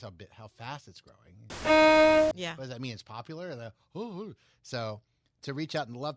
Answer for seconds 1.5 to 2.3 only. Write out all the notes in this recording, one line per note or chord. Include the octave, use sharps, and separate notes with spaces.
D#4